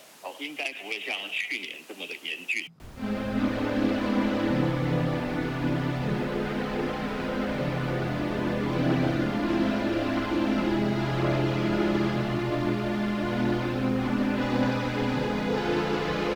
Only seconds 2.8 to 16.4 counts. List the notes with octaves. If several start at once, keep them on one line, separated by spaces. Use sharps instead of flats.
A2 G#3 C4
B3 D4
C4 E4
F2 C3 E3 B3 D4
B3
B3
F2 D3 F3 G#3
C4
E2 C3 F3 G#3 B3 D4
C4 E4
A2 G#3 D4 F4
C4 E4
C4 E4
D4 F4
F2 C3 G#3 E4 G#4
D4 F4
B2 G#3 D4 F4
D4 F4
B3 D4
B2 G#3 C4
B3 D4
G#4 B4
F2 D3 F3 G#3 G#4 B4
F4 A4
D4 F4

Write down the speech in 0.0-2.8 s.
哦，应该不会像去年这么的严峻。